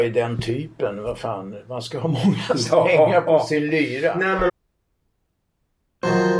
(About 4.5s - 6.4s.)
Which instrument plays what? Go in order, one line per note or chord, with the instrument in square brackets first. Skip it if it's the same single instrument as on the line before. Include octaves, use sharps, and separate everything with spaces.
[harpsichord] D#3 F3 F#3 [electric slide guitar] C5